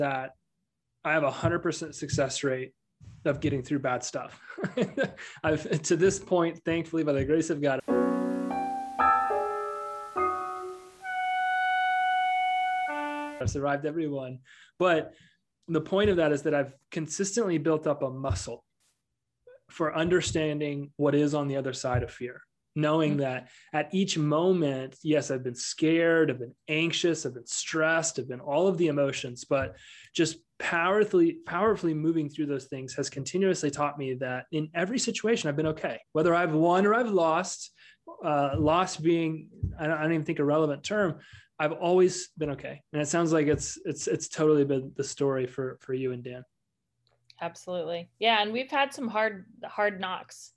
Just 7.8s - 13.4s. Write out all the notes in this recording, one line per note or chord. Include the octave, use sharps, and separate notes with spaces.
F#3 B3 C#4
G5
G5 A5 D#6 E6 G#6 A6
G#4 D5
F#4 D#6 C7
F#5
D4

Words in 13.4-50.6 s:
I've survived every one. But the point of that is that I've consistently built up a muscle for understanding what is on the other side of fear knowing mm-hmm. that at each moment, yes, I've been scared, I've been anxious, I've been stressed, I've been all of the emotions, but just powerfully, powerfully moving through those things has continuously taught me that in every situation, I've been okay, whether I've won or I've lost. Uh, loss being, I don't, I don't even think a relevant term. I've always been okay, and it sounds like it's it's it's totally been the story for for you and Dan. Absolutely, yeah, and we've had some hard hard knocks,